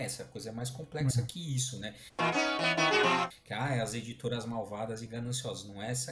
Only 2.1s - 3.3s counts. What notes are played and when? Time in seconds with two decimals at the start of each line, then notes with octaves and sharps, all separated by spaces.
2.19 A#2 E3 A#3
2.32 B3 C#4 D#4
2.59 E3 B3
2.77 D#3 B3 E4
2.91 A2 F#4 G#4
3.03 B2 F3 C4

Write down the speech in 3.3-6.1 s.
Que ah, as editoras malvadas e gananciosas, não é essa